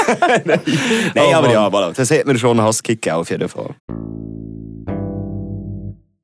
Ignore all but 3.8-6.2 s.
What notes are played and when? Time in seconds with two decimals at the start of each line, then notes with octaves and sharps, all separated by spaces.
3.89 A1
4.87 G#1 G2 C#3 E3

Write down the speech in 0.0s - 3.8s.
Nein, Nein Oh, aber Mann. ja, voilà. das hat mir schon einen Hasskick auf jeden Fall.